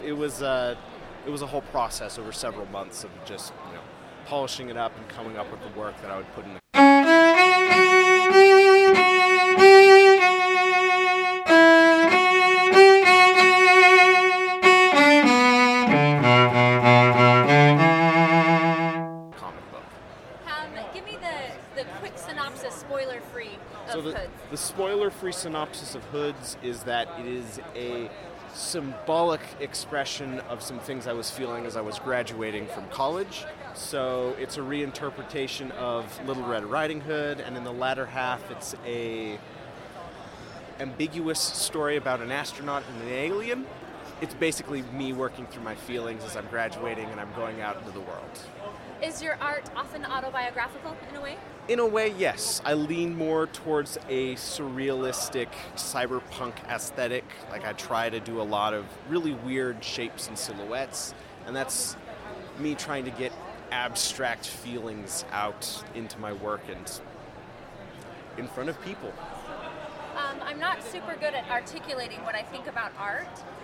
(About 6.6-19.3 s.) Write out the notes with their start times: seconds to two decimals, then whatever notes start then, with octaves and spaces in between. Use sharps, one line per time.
6.74 C#4
7.05 E4
7.36 F#4
7.68 F#4
8.31 G4
8.94 F#4
9.58 G4
10.20 F#4
11.46 E4
12.09 F#4
12.72 G4
13.04 F#4
13.36 F#4
14.63 F#4
14.94 D4
15.25 B3
15.89 D3
16.20 B2
16.52 B2
16.83 B2
17.15 B2
17.46 D3
17.78 E3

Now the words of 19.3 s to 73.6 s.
comic book. Um, give me the, the quick synopsis, spoiler free, of So the, Hoods. the spoiler-free synopsis of Hoods is that it is a symbolic expression of some things I was feeling as I was graduating from college. So it's a reinterpretation of Little Red Riding Hood, and in the latter half, it's a ambiguous story about an astronaut and an alien. It's basically me working through my feelings as I'm graduating and I'm going out into the world. Is your art often autobiographical in a way? In a way, yes. I lean more towards a surrealistic cyberpunk aesthetic. Like I try to do a lot of really weird shapes and silhouettes, and that's me trying to get abstract feelings out into my work and in front of people. Um, I'm not super good at articulating what I think about art,